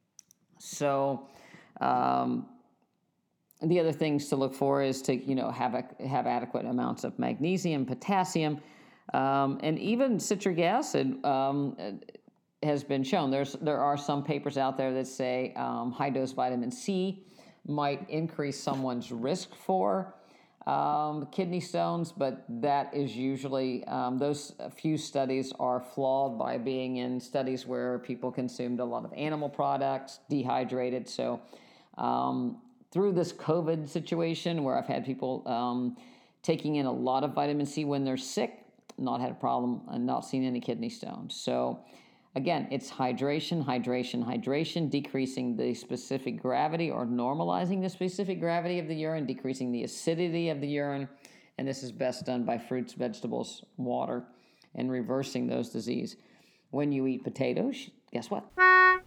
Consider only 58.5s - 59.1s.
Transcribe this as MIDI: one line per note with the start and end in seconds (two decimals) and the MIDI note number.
58.59 58.91 66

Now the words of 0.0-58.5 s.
So um, the other things to look for is to you know have a, have adequate amounts of magnesium, potassium um, and even citric acid um, has been shown. There's there are some papers out there that say um, high dose vitamin C might increase someone's risk for um, kidney stones, but that is usually um, those few studies are flawed by being in studies where people consumed a lot of animal products, dehydrated. So um, through this COVID situation, where I've had people taking in a lot of vitamin C when they're sick not had a problem and not seen any kidney stones. So again, it's hydration, hydration, hydration, decreasing the specific gravity or normalizing the specific gravity of the urine, decreasing the acidity of the urine. And this is best done by fruits, vegetables, water, and reversing those disease. When you eat potatoes, guess what?